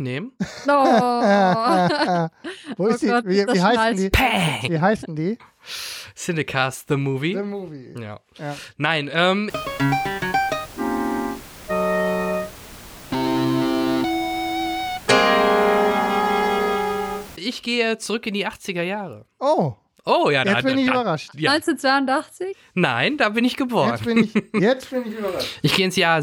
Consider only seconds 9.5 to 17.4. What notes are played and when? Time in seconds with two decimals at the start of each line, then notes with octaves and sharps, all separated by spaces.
9.54 D#5
9.66 C#5
9.80 C#3
9.92 G5
10.05 G3
10.22 F#3
10.34 G5
10.52 D#5
10.78 A#3 C4 C#4 D#4 F4 G4
11.70 F#3 F#4 A4 D#5
13.13 C4 E4 G4
14.04 F#5
15.09 G3 G#3 A#3 C4 G#4